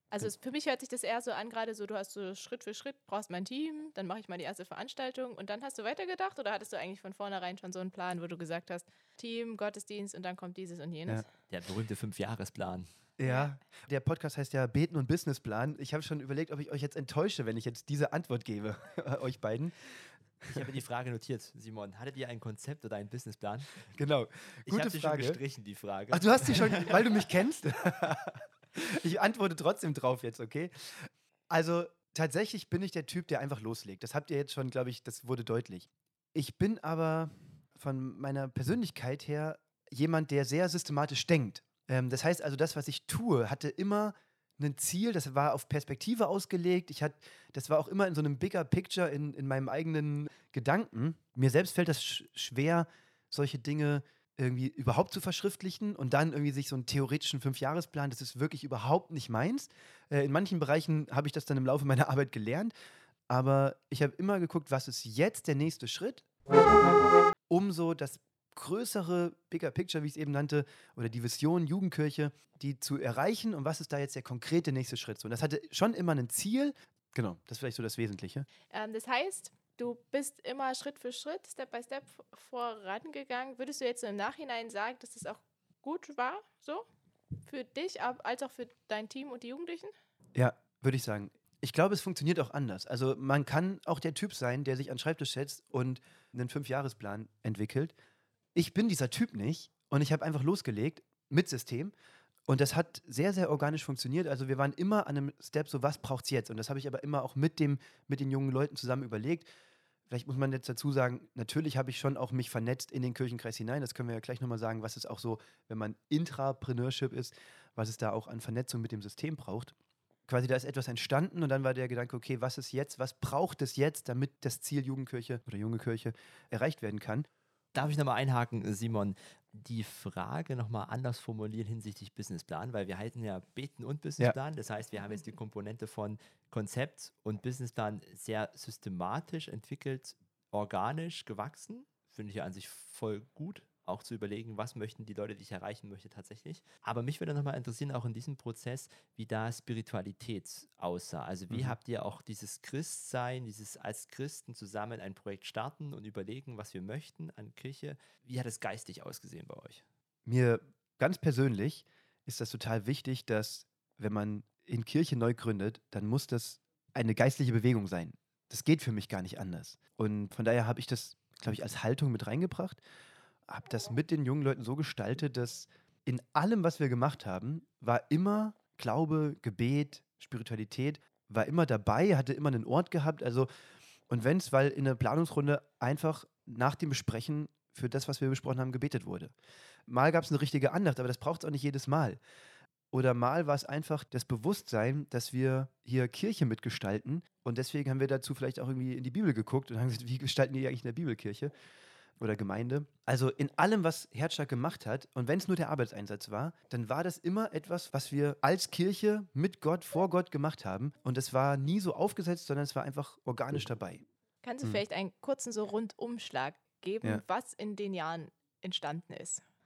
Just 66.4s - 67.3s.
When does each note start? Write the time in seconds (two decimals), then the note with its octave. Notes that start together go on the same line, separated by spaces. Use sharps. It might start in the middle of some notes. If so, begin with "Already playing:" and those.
66.48 C#3 F3 A4
66.64 D2 G#4
66.79 C#3 F3
66.95 F2
67.10 F3